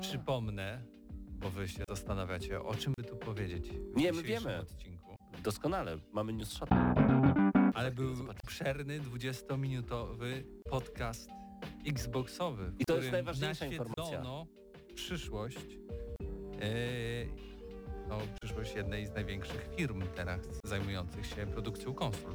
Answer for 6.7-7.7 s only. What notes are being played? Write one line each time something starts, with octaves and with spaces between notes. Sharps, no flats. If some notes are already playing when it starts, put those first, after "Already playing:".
B1 E2
G1 C#3 A3 C4
C3 A#3
F2 C3 C#4
G3 D4
G3 B3 C#4